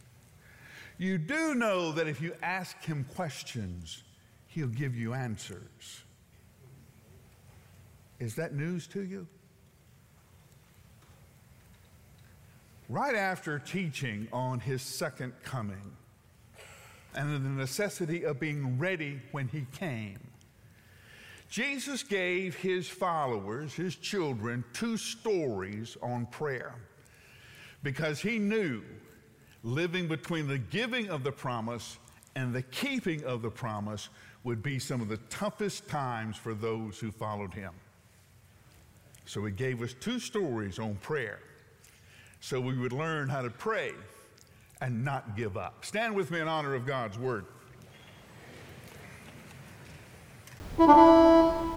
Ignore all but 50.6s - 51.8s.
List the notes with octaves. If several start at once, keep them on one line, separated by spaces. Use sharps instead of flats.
E4
D4
E4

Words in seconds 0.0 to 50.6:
You do know that if you ask him questions, he'll give you answers. Is that news to you? Right after teaching on his second coming, and the necessity of being ready when he came. Jesus gave his followers, his children, two stories on prayer because he knew living between the giving of the promise and the keeping of the promise would be some of the toughest times for those who followed him. So he gave us two stories on prayer so we would learn how to pray and not give up. Stand with me in honor of God's word.